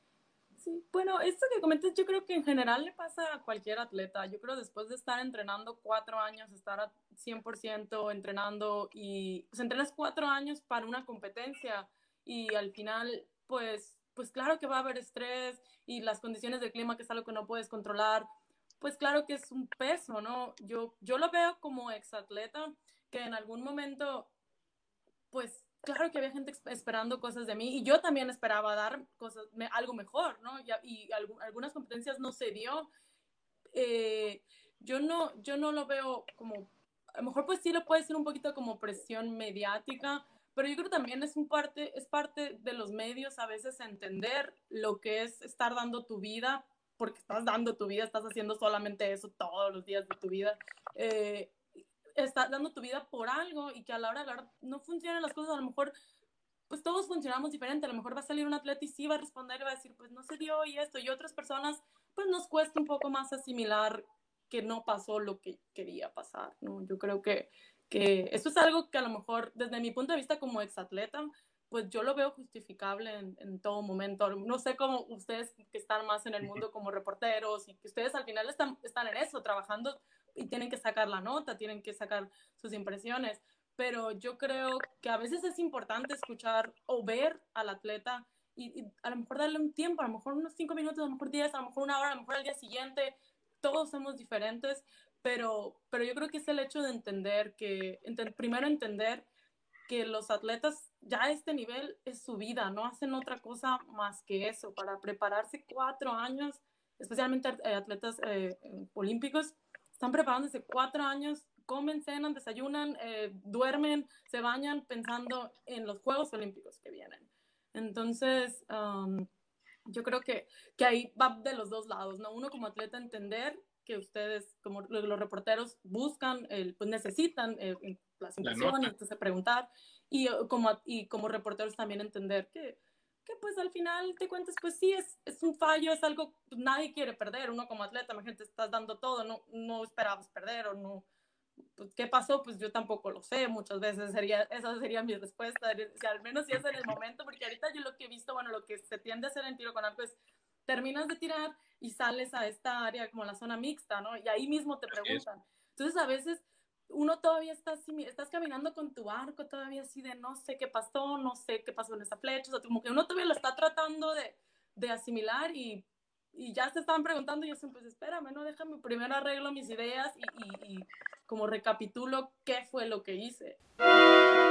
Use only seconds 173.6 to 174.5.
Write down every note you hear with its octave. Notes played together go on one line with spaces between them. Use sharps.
E4 F#4 B4 D#5 F5